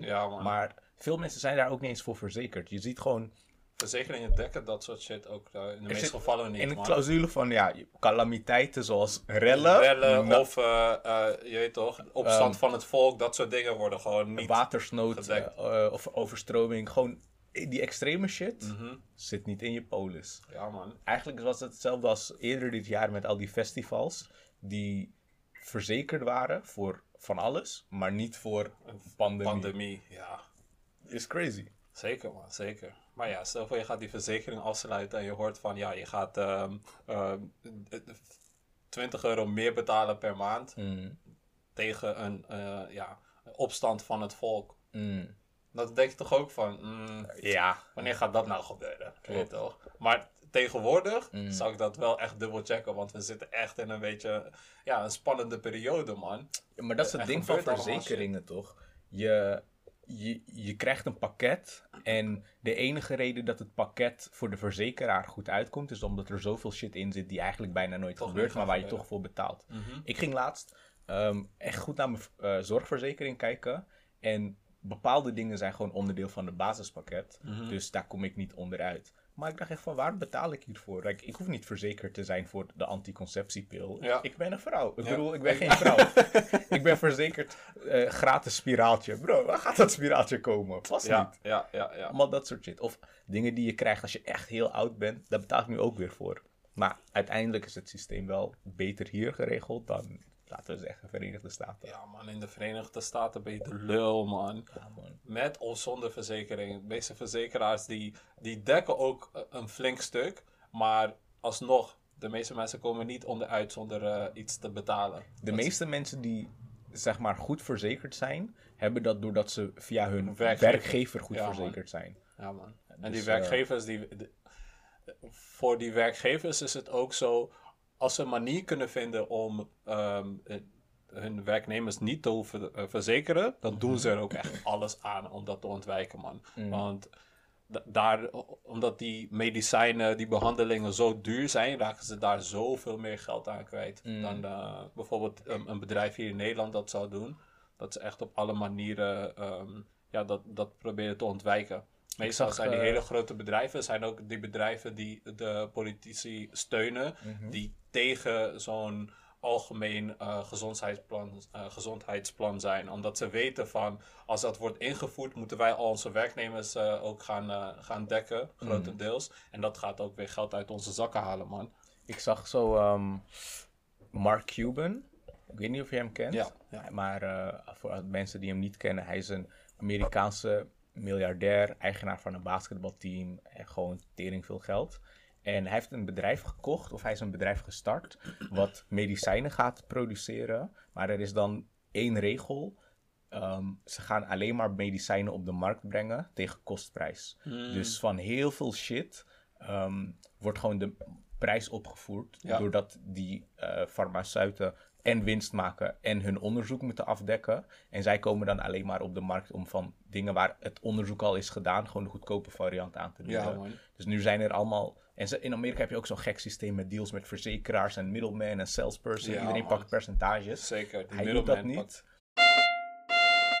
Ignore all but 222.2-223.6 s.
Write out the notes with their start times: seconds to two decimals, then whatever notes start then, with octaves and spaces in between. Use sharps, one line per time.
222.38 F5
223.10 F5